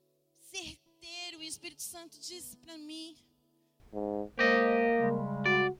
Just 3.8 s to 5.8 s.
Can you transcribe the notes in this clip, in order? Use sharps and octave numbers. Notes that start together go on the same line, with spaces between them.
G#2
G#3 A#3 G4 C5 D#5
C#3 G3 G#3
F#4 D5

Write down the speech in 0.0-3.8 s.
certeiro e o Espírito Santo disse para mim: